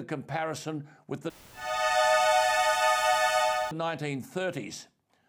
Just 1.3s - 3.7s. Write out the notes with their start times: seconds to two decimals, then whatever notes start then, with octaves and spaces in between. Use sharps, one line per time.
1.52 D#5 F#5 A5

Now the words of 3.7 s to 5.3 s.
1930s,